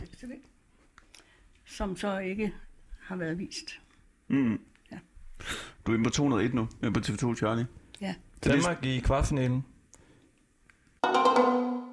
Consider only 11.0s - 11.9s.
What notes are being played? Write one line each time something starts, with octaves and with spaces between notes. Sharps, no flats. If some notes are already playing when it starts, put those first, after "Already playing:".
F#4
C4
C5
B3